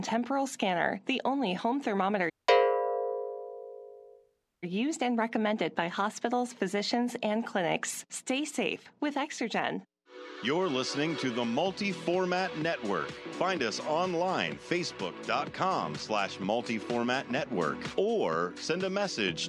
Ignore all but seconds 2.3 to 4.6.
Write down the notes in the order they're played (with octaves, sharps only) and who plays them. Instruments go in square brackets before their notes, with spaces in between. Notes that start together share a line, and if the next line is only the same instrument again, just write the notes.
[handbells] G#4 A#4 C5 D5 F5 B5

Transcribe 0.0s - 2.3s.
Temporal Scanner, the only home thermometer